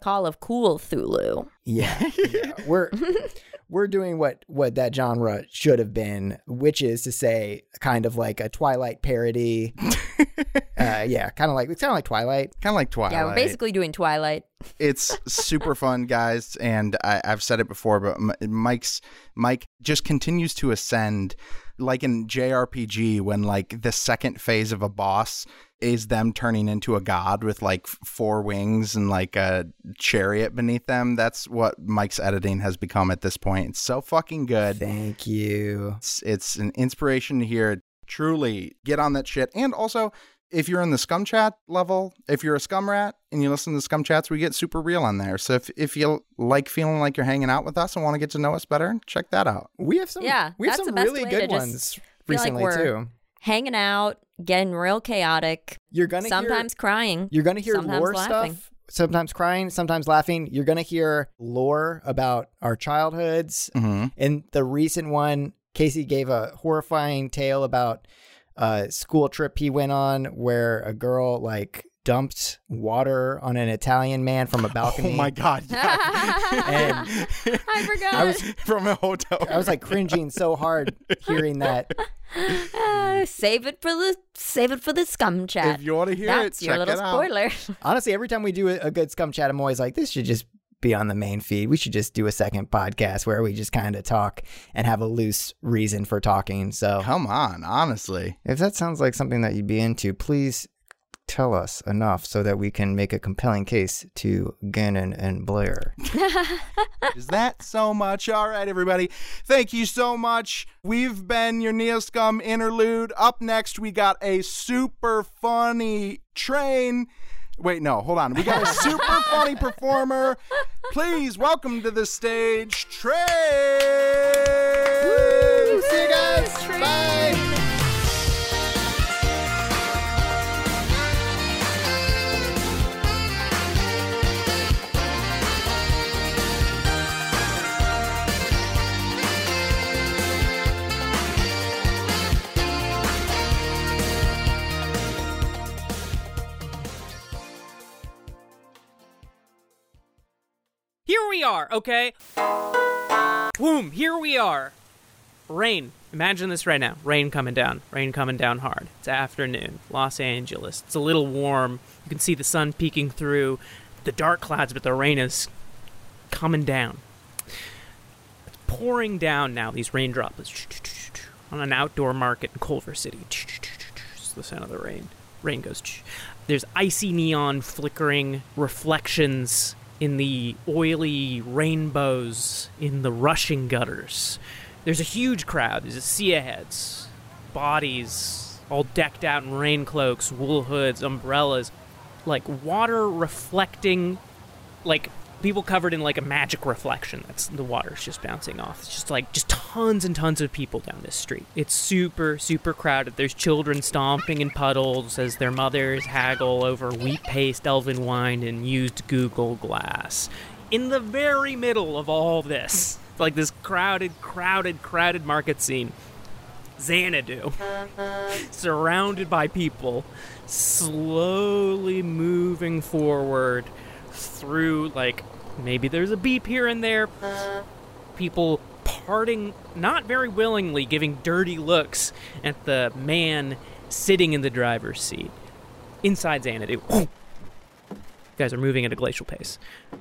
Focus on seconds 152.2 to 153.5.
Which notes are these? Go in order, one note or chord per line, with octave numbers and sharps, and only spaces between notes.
E3 G#3 B3
B4
D3 F3 A3 A5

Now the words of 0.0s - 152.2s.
Call of Cool Thulu. Yeah, yeah. we're we're doing what what that genre should have been, which is to say, kind of like a Twilight parody. uh, yeah, kind of like it's kind of like Twilight. Kind of like Twilight. Yeah, we're basically doing Twilight. it's super fun, guys, and I, I've said it before, but M- Mike's Mike just continues to ascend, like in JRPG when like the second phase of a boss is them turning into a god with like four wings and like a chariot beneath them. That's what Mike's editing has become at this point. It's so fucking good. Thank you. It's, it's an inspiration to hear. Truly get on that shit. And also, if you're in the scum chat level, if you're a scum rat and you listen to scum chats, we get super real on there. So if, if you like feeling like you're hanging out with us and want to get to know us better, check that out. We have some. Yeah, we have some really good ones feel like recently too. Hanging out, getting real chaotic, You're gonna sometimes hear, crying. you're gonna hear sometimes lore laughing. stuff. Sometimes crying, sometimes laughing. You're gonna hear lore about our childhoods. Mm-hmm. In the recent one, Casey gave a horrifying tale about a school trip he went on where a girl like dumped water on an Italian man from a balcony. Oh my God. Yeah. And I forgot. I was From a hotel. I was like cringing so hard hearing that. Uh, save it for the save it for the scum chat. if you want to hear That's it, your little it out. spoiler. Honestly, every time we do a, a good scum chat, I'm always like, this should just be on the main feed. We should just do a second podcast where we just kind of talk and have a loose reason for talking. So Come on, honestly. if that sounds like something that you'd be into, please tell us enough so that we can make a compelling case to Gannon and Blair. Is that so much? All right, everybody. Thank you so much. We've been your Neo Scum interlude. Up next, we got a super funny train. Wait, no, hold on. We got a super funny performer. Please welcome to the stage, Train. See you guys. Bye. We are, okay?